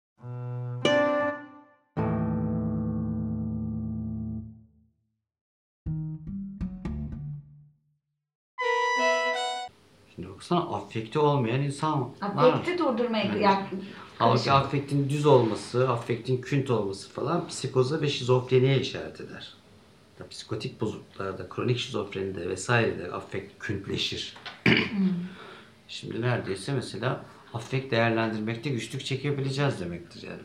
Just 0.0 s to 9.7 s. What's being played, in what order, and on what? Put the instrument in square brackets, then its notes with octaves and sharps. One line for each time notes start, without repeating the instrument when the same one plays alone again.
[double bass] B2
[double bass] C4 D4 [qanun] D5
[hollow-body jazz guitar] D#2 A2 E3 A4
[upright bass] D#3
G3
F#3
D2
D3
[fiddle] A#4 B4 [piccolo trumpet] B5
[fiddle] B3 E5
F#5